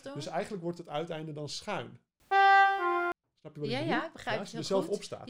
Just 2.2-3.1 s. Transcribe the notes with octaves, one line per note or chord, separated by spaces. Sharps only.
G4
F4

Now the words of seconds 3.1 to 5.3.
Snap je wat ja, ik bedoel? Ja, begrijp ja, als je er zelf opstaat.